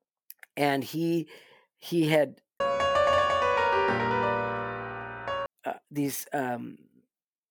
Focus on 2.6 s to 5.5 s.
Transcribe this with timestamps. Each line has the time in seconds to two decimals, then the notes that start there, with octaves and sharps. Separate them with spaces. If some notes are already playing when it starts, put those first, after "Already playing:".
Already playing: C#2 C#3 G3 A#3 B4 C#5
2.80 C#5
2.95 D5
3.07 C#5
3.13 D5
3.18 C#5
3.30 C#5
3.42 B4
3.57 A#4
3.72 G4
3.88 A#1 A#2 G3 A#3 G4
4.00 A#4
4.11 B4
4.23 D5
5.28 C#5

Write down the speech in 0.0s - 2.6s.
and he he had